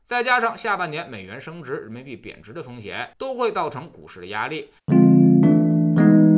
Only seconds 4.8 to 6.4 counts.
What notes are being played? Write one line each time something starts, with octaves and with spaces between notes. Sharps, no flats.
D3 F3 G#3 C4 F4
E3 A3 D4
E3 G#3 B3 D#4